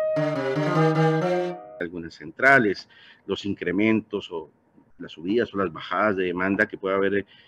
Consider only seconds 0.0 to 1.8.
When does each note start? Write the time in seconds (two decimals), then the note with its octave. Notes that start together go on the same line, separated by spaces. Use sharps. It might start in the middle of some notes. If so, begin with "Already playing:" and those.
Already playing: D#5
0.16 D3
0.35 C3
0.56 D3
0.66 F3
0.75 D#3
0.95 D#3
1.21 F3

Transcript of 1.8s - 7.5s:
algunas centrales, los incrementos o las subidas o las bajadas de demanda que pueda haber